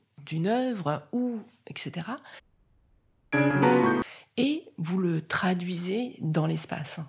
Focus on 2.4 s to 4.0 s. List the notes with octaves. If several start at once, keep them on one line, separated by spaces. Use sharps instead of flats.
C#3 D4 G#6 D7
C#3 F#3
B3 F4 F#4 B4 A5 A#5
A2 C#6 G6